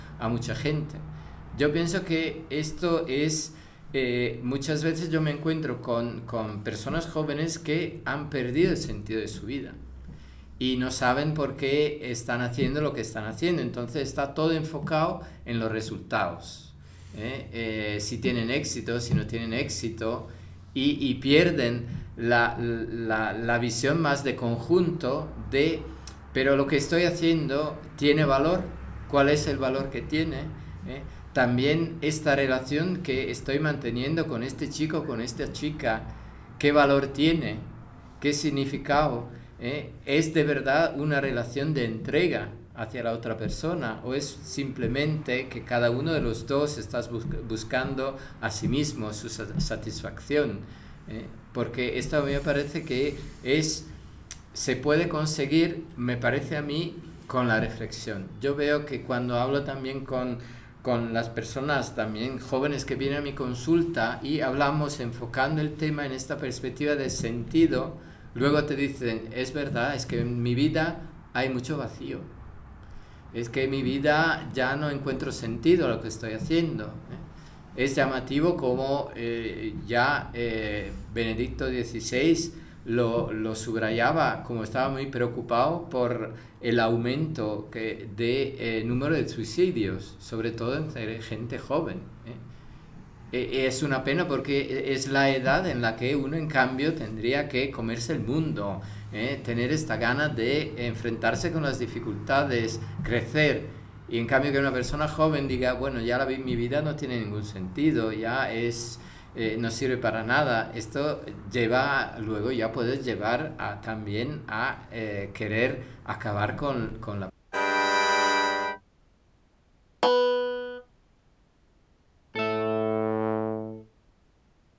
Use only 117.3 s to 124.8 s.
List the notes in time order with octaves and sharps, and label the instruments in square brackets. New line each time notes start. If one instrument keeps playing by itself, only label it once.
[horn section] G2 G#3 D4 G5 B5
[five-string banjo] B3
[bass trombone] A2 [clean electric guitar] A4 E5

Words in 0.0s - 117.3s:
a mucha gente. Yo pienso que esto es, muchas veces yo me encuentro con, con personas jóvenes que han perdido el sentido de su vida y no saben por qué están haciendo lo que están haciendo. Entonces está todo enfocado en los resultados. ¿eh? Eh, si tienen éxito, si no tienen éxito, y, y pierden la, la, la, visión más de conjunto de, pero lo que estoy haciendo tiene valor, cuál es el valor que tiene. ¿eh? También esta relación que estoy manteniendo con este chico, con esta chica, qué valor tiene, qué significado ¿eh? ¿Es de verdad una relación de entrega hacia la otra persona o es simplemente que cada uno de los dos está buscando a sí mismo su satisfacción? ¿eh? Porque esto me parece que es, se puede conseguir, me parece a mí, con la reflexión. Yo veo que cuando hablo también con, con las personas también jóvenes que vienen a mi consulta y hablamos enfocando el tema en esta perspectiva de sentido, Luego te dicen, es verdad, es que en mi vida hay mucho vacío. Es que en mi vida ya no encuentro sentido a lo que estoy haciendo. ¿eh? Es llamativo como eh, ya eh, Benedicto XVI lo, lo, subrayaba, como estaba muy preocupado por el aumento que, de número de suicidios, sobre todo entre gente joven. E, es una pena porque es la edad en la que uno en cambio tendría que comerse el mundo, ¿eh? tener esta gana de enfrentarse con las dificultades, crecer. Y en cambio que una persona joven diga, bueno, ya la, mi vida no tiene ningún sentido, ya es, eh, no sirve para nada. Esto lleva, luego ya puedes llevar a, también a eh, querer acabar con, con, la